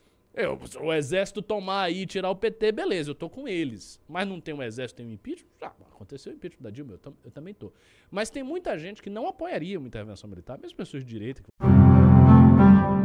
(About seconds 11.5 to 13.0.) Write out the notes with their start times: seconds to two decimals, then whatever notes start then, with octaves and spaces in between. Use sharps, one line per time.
11.61 G1 F2 C3 G3
11.94 G3
12.26 A3
12.58 G3